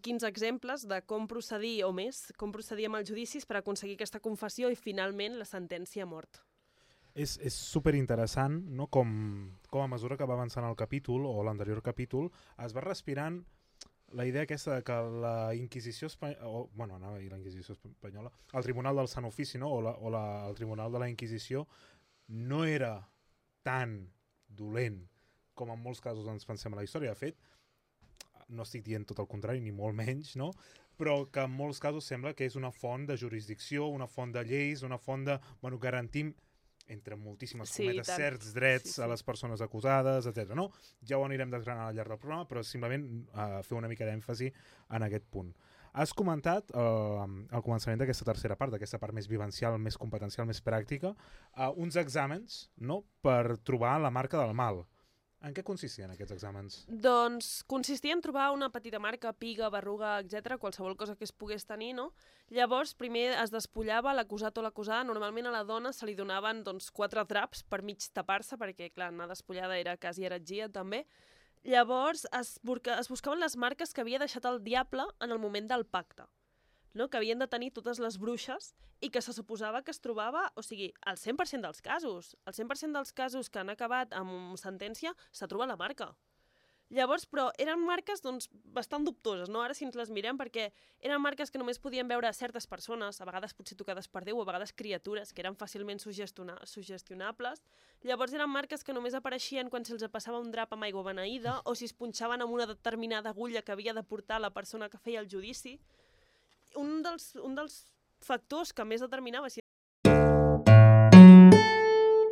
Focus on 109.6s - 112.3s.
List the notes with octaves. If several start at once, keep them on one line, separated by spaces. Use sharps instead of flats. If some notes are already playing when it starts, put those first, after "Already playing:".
D2
A2
F#3
A4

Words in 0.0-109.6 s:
15 exemples de com procedir, o més, com procedir amb els judicis per aconseguir aquesta confessió i finalment la sentència a mort. És, és super interessant no? com, com a mesura que va avançant el capítol o l'anterior capítol es va respirant la idea aquesta de que la Inquisició espanyola, bueno, anava a dir la Inquisició espanyola, el Tribunal del Sant Ofici, no? o, la, o la, el Tribunal de la Inquisició, no era tan dolent com en molts casos ens pensem a la història. De fet, no estic dient tot el contrari, ni molt menys, no? però que en molts casos sembla que és una font de jurisdicció, una font de lleis, una font de... Bueno, garantim entre moltíssimes Sí, cometes, tant. certs drets Sí, sí. a les persones acusades, etc. No? Ja ho anirem desgranant al llarg del programa, però simplement uh, fer una mica d'èmfasi en aquest punt. Has comentat uh, al començament d'aquesta tercera part, d'aquesta part més vivencial, més competencial, més pràctica, uh, uns exàmens no? per trobar la marca del mal. En què consistien aquests exàmens? Doncs consistia en trobar una petita marca, piga, berruga, etc, qualsevol cosa que es pogués tenir, no? Llavors, primer es despullava l'acusat o l'acusada. Normalment a la dona se li donaven doncs, quatre draps per mig tapar-se, perquè, clar, anar despullada era quasi heretgia, també. Llavors, es, es buscaven les marques que havia deixat el diable en el moment del pacte no? que havien de tenir totes les bruixes i que se suposava que es trobava, o sigui, al 100% dels casos, el 100% dels casos que han acabat amb sentència, se troba la marca. Llavors, però, eren marques doncs, bastant dubtoses, no? Ara si ens les mirem, perquè eren marques que només podien veure certes persones, a vegades potser tocades per Déu, a vegades criatures, que eren fàcilment sugestionables. Llavors eren marques que només apareixien quan se'ls passava un drap amb aigua beneïda o si es punxaven amb una determinada agulla que havia de portar la persona que feia el judici. Un dels, un dels factors que més determinava si